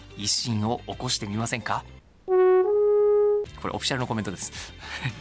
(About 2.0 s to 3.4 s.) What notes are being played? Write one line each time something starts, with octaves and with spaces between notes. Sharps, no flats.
F#4
G#4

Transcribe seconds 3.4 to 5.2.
これオフィシャルのコメントです。